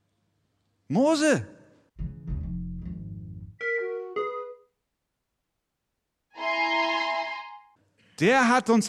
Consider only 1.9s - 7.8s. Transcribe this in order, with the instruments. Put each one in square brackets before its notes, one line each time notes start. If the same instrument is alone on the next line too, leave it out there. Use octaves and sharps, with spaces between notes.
[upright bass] C#3 E3
D#2 C#3
F1 F3
G#1 F2
[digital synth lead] A#4 [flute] B6
[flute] F#4
[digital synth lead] G#4 [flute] B4
[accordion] E4 [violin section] G#5 A#5 C6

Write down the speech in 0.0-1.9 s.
Mose,